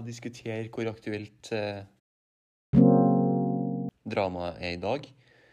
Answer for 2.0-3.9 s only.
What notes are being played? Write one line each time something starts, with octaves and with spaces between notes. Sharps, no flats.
C#3 F#3 A#3 C4